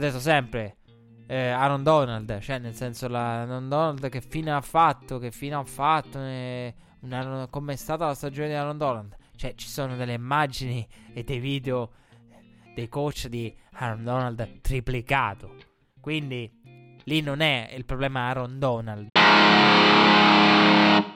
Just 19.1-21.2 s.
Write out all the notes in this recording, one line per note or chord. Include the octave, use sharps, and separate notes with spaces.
G#2 F3